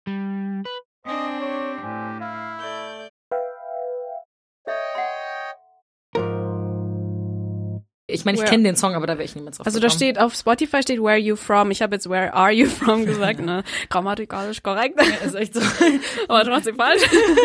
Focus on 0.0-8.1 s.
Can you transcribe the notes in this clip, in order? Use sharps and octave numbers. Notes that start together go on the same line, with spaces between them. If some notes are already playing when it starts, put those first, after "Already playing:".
G3
B4
C4 D4 C5 D#5 G5 G#5
G4 C#5
A2 C4 D4 G#5
E4 F5
A3 D5 G6
B4 E5 F5 G5
A4 C#5 D#5 E5 G5
F#5 C6
G#2 F3 A#4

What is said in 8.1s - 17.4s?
Ich meine, ich kenne den Song, aber da wäre ich niemals drauf Also da gekommen. steht auf Spotify steht Where are you from. Ich habe jetzt Where are you from gesagt, ne? Grammatikalisch korrekt. ist echt so. Aber trotzdem falsch.